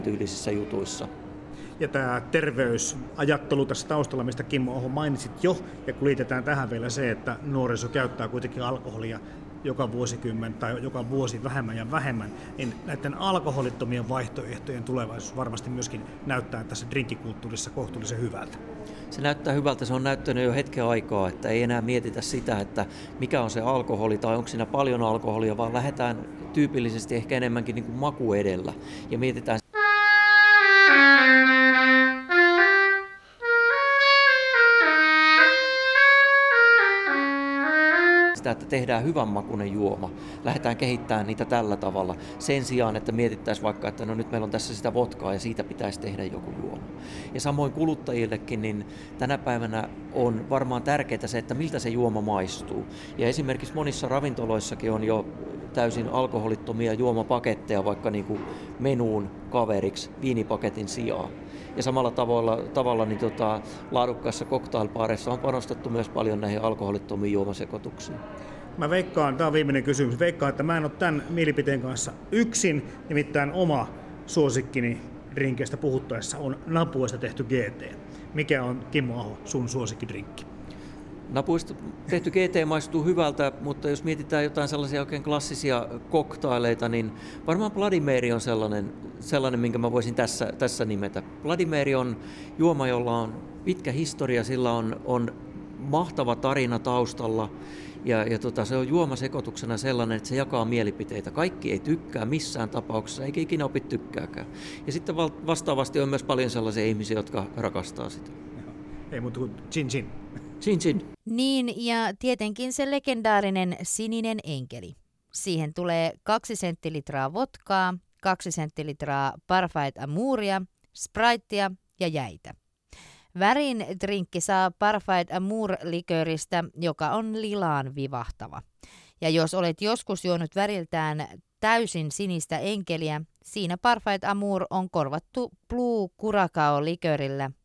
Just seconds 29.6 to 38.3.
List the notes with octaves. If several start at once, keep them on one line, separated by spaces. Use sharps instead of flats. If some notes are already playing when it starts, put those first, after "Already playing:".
G#4
G4
C#4
C4
C4
C4
F4
G4
A#4
C#5
C#5
C5
A#4
D#4
C5
C#5
C#5
A#4
G4
C#4
D#4
F4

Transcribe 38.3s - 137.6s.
sitä, että tehdään hyvän makunen juoma. Lähdetään kehittämään niitä tällä tavalla. Sen sijaan, että mietittäisiin vaikka, että no nyt meillä on tässä sitä votkaa ja siitä pitäisi tehdä joku juoma. Ja samoin kuluttajillekin, niin tänä päivänä on varmaan tärkeää se, että miltä se juoma maistuu. Ja esimerkiksi monissa ravintoloissakin on jo täysin alkoholittomia juomapaketteja vaikka niin kuin menuun kaveriksi viinipaketin sijaan. Ja samalla tavalla, tavalla niin tota, laadukkaissa cocktailpaareissa on panostettu myös paljon näihin alkoholittomiin juomasekoituksiin. Mä veikkaan, tämä on viimeinen kysymys, veikkaan, että mä en ole tämän mielipiteen kanssa yksin, nimittäin oma suosikkini drinkeistä puhuttaessa on napuista tehty GT. Mikä on Kimmo Aho sun suosikkidrinkki? Napuista tehty GT maistuu hyvältä, mutta jos mietitään jotain sellaisia oikein klassisia koktaileita, niin varmaan Vladimir on sellainen, sellainen minkä mä voisin tässä, tässä nimetä. Vladimir on juoma, jolla on pitkä historia, sillä on, on mahtava tarina taustalla ja, ja tota, se on juomasekoituksena sellainen, että se jakaa mielipiteitä. Kaikki ei tykkää missään tapauksessa, eikä ikinä opi tykkääkään. Ja sitten vastaavasti on myös paljon sellaisia ihmisiä, jotka rakastaa sitä. Ei muuta kuin chin chin. Chin chin. Niin, ja tietenkin se legendaarinen sininen enkeli. Siihen tulee kaksi senttilitraa votkaa, kaksi senttilitraa Parfait Amuria, Spritea ja jäitä. Värin drinkki saa Parfait Amour-likööristä, joka on lilaan vivahtava. Ja jos olet joskus juonut väriltään täysin sinistä enkeliä, siinä Parfait Amour on korvattu Blue Curacao likörillä,